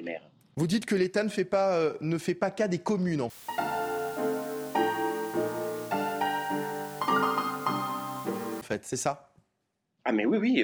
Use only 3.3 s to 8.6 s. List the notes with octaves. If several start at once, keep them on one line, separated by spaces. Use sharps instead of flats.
A#5
F2 D3 A3 F5 A5
D3 A3 C4 D#4
A2 F3 A3 D4 G5 A#5
A#2 F3 A3 D#4
D3 G3 D4 F5 A5
G5 A#5
D3 G3 D4
C6
D3 G3 C4 A#5 D6
F6
C6 D#6
C6 D#6
C3 G3 D4 C6 D#6
A2 G3 A#3